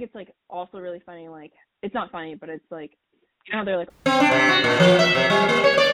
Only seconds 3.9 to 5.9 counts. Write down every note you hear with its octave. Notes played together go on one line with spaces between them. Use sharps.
C4
D4
C3
F#4
A#2
F3
E5
C3
G3
A#3
C#5
D5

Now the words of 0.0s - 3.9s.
it's like also really funny. Like it's not funny, but it's like you know there are like